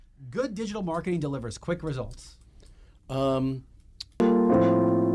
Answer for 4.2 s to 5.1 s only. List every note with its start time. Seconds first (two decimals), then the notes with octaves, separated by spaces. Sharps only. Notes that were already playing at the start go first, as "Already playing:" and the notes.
Already playing: G3 A#3 F4 A4
4.49 A2 F3 C4 F4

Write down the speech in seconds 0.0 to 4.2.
Good digital marketing delivers quick results. Um,